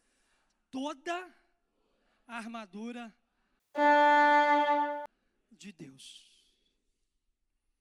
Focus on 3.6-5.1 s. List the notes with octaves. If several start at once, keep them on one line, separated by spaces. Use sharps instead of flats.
D4